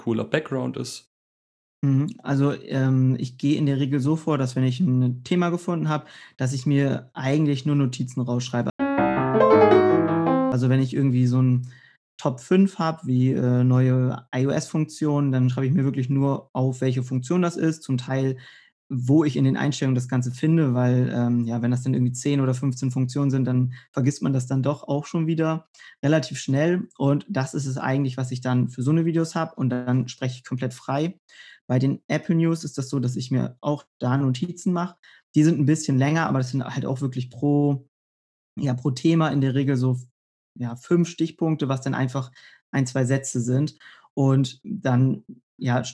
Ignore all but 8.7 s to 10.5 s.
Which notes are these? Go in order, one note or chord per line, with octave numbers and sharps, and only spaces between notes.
C#4
C2
C3
A3
C5
G#2 A4
G#4
G#2 F#4
E3
E3
C4